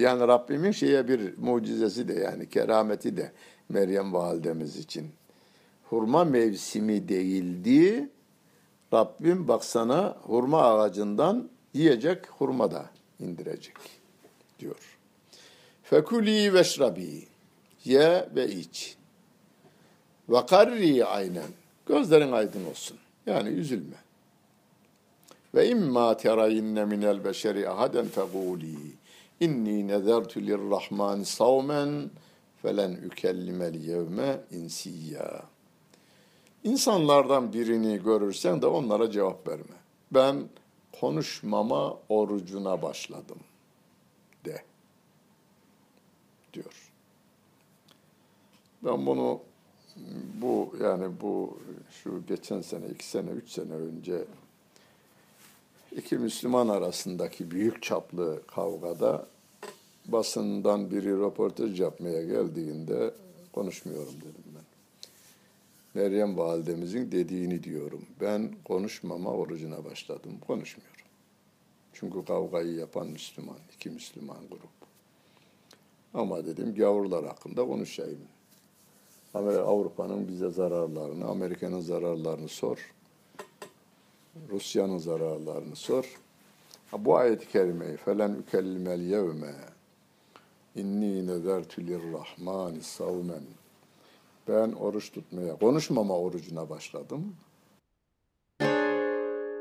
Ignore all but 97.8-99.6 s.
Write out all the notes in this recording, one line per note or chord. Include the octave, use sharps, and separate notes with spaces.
D4 G#4 C5 C#5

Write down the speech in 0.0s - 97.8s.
Yani Rabbimin şeye bir mucizesi de yani kerameti de Meryem validemiz için. Hurma mevsimi değildi. Rabbim baksana hurma ağacından yiyecek hurma da indirecek diyor. Fekuli veşrabi ye ve iç. Ve karri aynen gözlerin aydın olsun. Yani üzülme. Ve imma terayinne minel beşeri ahaden feguli inni nezertu lirrahman savmen felen ükellimel yevme insiyya. İnsanlardan birini görürsen de onlara cevap verme. Ben konuşmama orucuna başladım de diyor. Ben bunu bu yani bu şu geçen sene, iki sene, üç sene önce iki Müslüman arasındaki büyük çaplı kavgada basından biri röportaj yapmaya geldiğinde konuşmuyorum dedim. Meryem validemizin dediğini diyorum. Ben konuşmama orucuna başladım. Konuşmuyorum. Çünkü kavgayı yapan Müslüman, iki Müslüman grup. Ama dedim gavurlar hakkında konuşayım. Avrupa'nın bize zararlarını, Amerika'nın zararlarını sor. Rusya'nın zararlarını sor. Bu ayet-i kerimeyi felen ükellimel yevme inni nezertü lirrahmani savmen ben oruç tutmaya, konuşmama orucuna başladım.